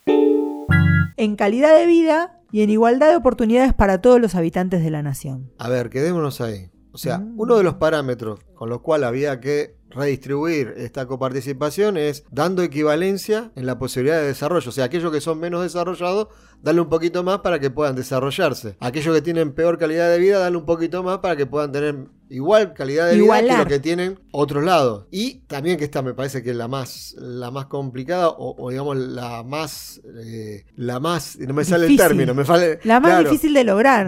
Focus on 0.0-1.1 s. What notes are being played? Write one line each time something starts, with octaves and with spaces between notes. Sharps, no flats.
D4 F#4 G#4 A4
F#2 C#3 E3 F6 G#6 B6